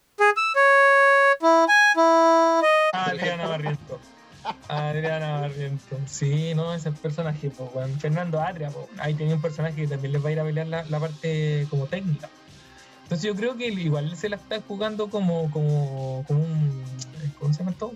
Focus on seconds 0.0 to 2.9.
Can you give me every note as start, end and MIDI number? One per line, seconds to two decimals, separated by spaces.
0.20 0.30 68
0.37 0.53 88
0.56 1.32 73
1.43 1.64 64
1.68 1.92 80
1.97 2.60 64
2.62 2.90 75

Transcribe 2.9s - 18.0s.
Adriana Barrientos. Adriana Barrientos. Sí, no, ese personaje, pues, Fernando Adria, pues, ahí tenía un personaje que también les va a ir a pelear la, parte como técnica. Entonces yo creo que igual se la está jugando como, como, como un, ¿cómo se llama esto?